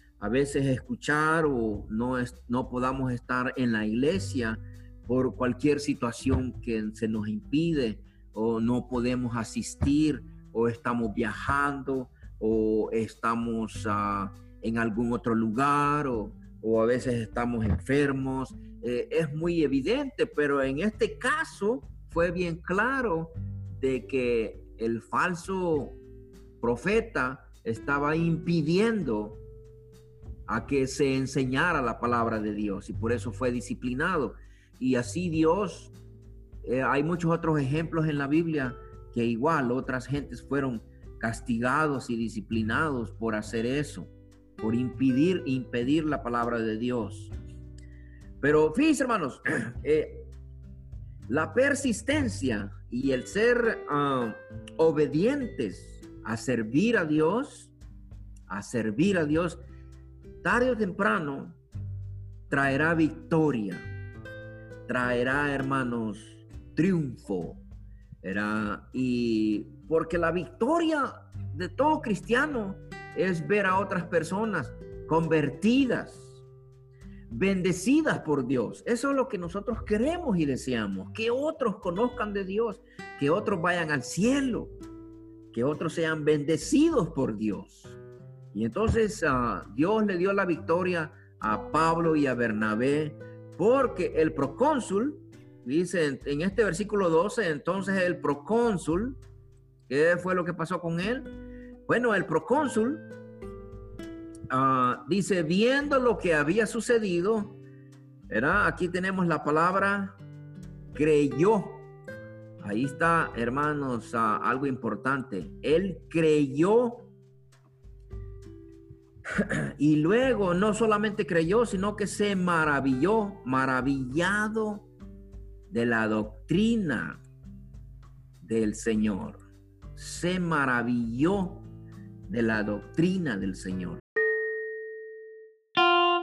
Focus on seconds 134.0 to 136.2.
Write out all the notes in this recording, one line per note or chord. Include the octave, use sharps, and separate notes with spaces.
A4 A#6
F4 F#5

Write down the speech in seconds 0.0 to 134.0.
a veces escuchar o no, no podamos estar en la iglesia por cualquier situación que se nos impide o no podemos asistir o estamos viajando o estamos uh, en algún otro lugar o, o, a veces estamos enfermos. Eh, es muy evidente, pero en este caso fue bien claro de que el falso profeta estaba impidiendo a que se enseñara la palabra de Dios y por eso fue disciplinado. Y así Dios, eh, hay muchos otros ejemplos en la Biblia que igual otras gentes fueron castigados y disciplinados por hacer eso, por impedir, impedir la palabra de Dios. Pero fíjense, hermanos, eh, la persistencia y el ser ah, obedientes a servir a Dios, a servir a Dios, tarde o temprano traerá victoria, traerá, hermanos, triunfo, era, y porque la victoria de todo cristiano es ver a otras personas convertidas, bendecidas por Dios. Eso es lo que nosotros queremos y deseamos, que otros conozcan de Dios, que otros vayan al cielo, que otros sean bendecidos por Dios. Y entonces ah, Dios le dio la victoria a Pablo y a Bernabé, porque el procónsul, dice en este versículo 12, entonces el procónsul, ¿qué fue lo que pasó con él? Bueno, el procónsul ah, dice, viendo lo que había sucedido, ¿verdad? Aquí tenemos la palabra creyó. Ahí está, hermanos, ah, algo importante. Él creyó y luego no solamente creyó, sino que se maravilló, maravillado de la doctrina del Señor. Se maravilló de la doctrina del Señor.